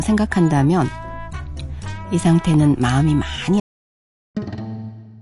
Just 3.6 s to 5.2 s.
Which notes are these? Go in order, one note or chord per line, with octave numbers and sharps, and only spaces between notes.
G#3
A#2
G2
G#2
A2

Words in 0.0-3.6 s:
생각한다면 이 상태는 마음이 많이